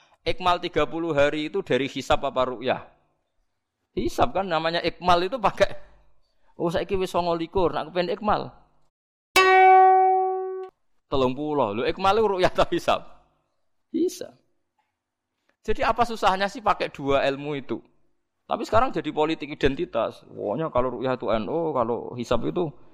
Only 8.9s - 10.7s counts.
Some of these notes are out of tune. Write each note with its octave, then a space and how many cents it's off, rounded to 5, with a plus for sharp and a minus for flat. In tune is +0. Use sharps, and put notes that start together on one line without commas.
F#4 +30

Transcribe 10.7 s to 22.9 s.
Telung puluh. Lu ikmal itu ru'yah atau hisab? Hisab. Jadi apa susahnya sih pakai dua ilmu itu? Tapi sekarang jadi politik identitas. Pokoknya kalau ru'yah itu NU, kalau hisab itu